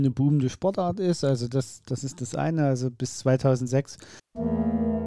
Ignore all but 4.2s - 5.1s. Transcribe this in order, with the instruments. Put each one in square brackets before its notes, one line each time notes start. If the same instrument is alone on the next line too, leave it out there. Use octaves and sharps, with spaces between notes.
[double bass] E2 [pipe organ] A3 [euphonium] A#3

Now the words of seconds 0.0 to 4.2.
eine boomende Sportart ist. Also das, das ist das eine. Also bis 2006